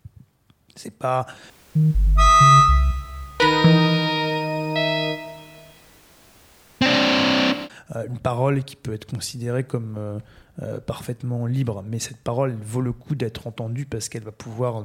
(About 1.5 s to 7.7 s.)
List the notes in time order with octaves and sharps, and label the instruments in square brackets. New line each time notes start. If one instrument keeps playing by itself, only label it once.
[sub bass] D#3
G1
[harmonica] E5 D#6
[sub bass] C#3
C2
[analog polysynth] D#3 D#4 D#7 [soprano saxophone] A#4 [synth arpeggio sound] B4 B5
[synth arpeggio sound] E3
[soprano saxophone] E5
[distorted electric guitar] C4 D4